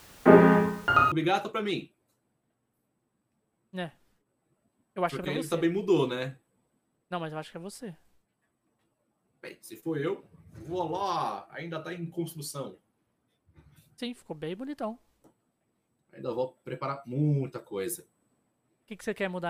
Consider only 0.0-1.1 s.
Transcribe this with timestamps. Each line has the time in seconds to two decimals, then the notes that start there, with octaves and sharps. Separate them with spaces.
0.26 F2 F3 G#3
0.88 F6
0.96 D#6